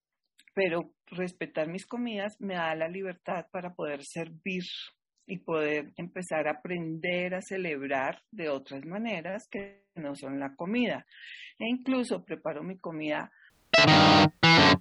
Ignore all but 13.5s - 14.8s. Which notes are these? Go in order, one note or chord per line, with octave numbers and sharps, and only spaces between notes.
D3 E5
G2 D#3
E3
F#2 D3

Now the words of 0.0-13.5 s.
pero respetar mis comidas me da la libertad para poder servir y poder empezar a aprender a celebrar de otras maneras que no son la comida. E incluso preparo mi comida